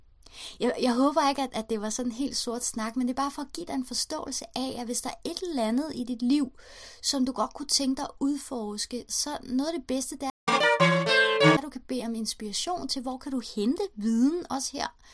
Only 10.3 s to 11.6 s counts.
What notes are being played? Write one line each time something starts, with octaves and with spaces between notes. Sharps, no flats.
A3 C4
A#4 D5
E3 C#5
A3 C5
D3 D#3 C#5